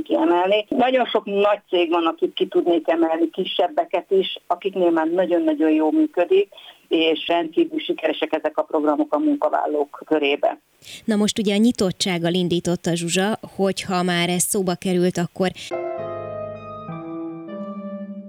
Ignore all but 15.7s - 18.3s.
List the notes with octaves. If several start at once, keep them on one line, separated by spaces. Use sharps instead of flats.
F4 C5 E5
G#1 A3 G#4 D#5
D#6
E3 G5 D6
G3 G#3 D5